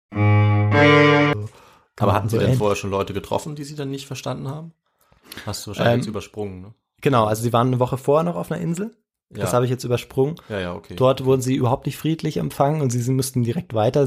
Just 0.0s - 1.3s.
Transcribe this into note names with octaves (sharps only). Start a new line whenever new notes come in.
G#2
D3 A#4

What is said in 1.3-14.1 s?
Mhm. Aber hatten Sie so denn ähnlich. vorher schon Leute getroffen, die Sie dann nicht verstanden haben? Hast du wahrscheinlich Ähm, jetzt übersprungen, ne? Genau, also sie waren eine Woche vorher noch auf einer Insel. Das Ja. habe ich jetzt übersprungen. Ja, ja, okay. Dort wurden sie überhaupt nicht friedlich empfangen und sie, sie mussten direkt weiter.